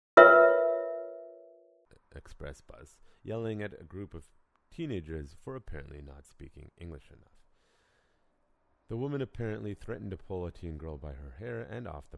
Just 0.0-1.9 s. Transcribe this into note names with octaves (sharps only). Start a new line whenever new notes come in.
F4 A#4 B4 C#5 E5